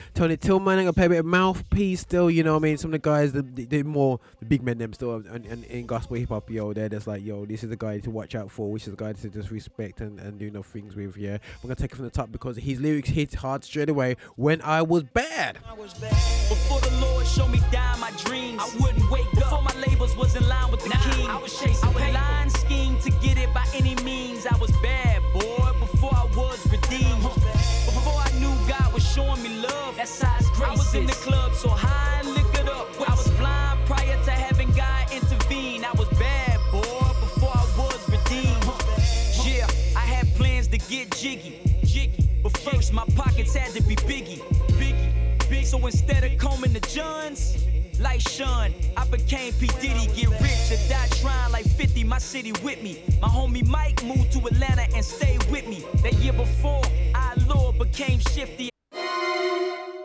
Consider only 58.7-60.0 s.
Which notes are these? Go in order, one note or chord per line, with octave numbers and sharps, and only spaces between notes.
F4 F#4 D#5 F#5 C6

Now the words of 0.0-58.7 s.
Tony Tillman. I'm gonna play a bit of mouthpiece still. You know, what I mean, some of the guys, the, the, the more the big men, them still, and, and in gospel hip hop, yo, they're just like, yo, this is the guy to watch out for. Which is the guy to just respect and, and do no things with. Yeah, we're gonna take it from the top because his lyrics hit hard straight away. When I was bad. I was bad. Before the Lord showed me down my dreams, I wouldn't wake up. Before my labels was in line with the king, I was chasing I would line scheme to get it by any means. I was bad, boy, before I was redeemed. Before I knew God was showing me love, how His grace I was in the club so high and liquored up. I was blind prior to having God intervene. I was bad, boy, before I was redeemed. Yeah, I had plans to get jiggy, jiggy. But first, my pockets had to be biggie, biggie, big. So instead of combing the Johns, like Sean, I became P. Diddy. Get city with me. My homie Mike moved to Atlanta and stayed with me. That year before, I Lord became shifty.